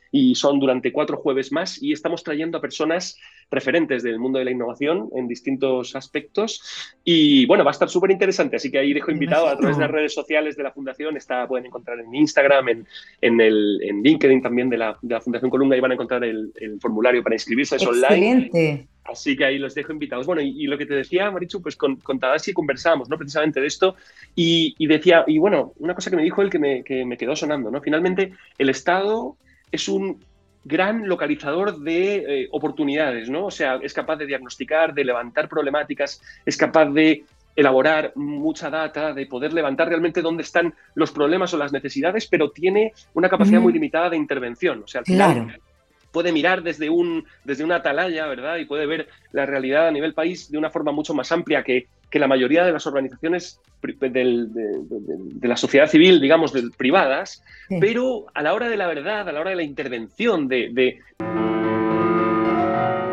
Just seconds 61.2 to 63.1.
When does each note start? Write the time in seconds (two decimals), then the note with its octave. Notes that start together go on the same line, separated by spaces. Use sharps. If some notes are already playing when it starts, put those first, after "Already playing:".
Already playing: A2 F3
61.36 A3
61.63 A2
61.91 F3
62.18 A2
62.45 F#3 F5
62.74 B2